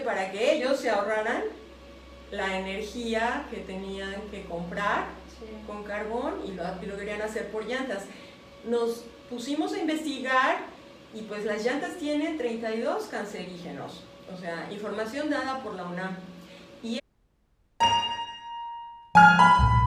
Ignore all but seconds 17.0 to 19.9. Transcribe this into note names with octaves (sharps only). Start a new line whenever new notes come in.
A#5 F7
F3 G#5 F6
B5
C2 A#2